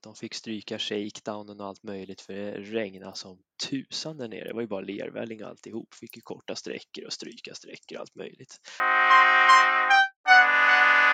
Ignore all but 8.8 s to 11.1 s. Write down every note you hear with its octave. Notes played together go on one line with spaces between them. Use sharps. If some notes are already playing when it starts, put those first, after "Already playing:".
Already playing: C4 D#4 F#4
C6
C6
G5
G#3 B3 D4 F#5
F#5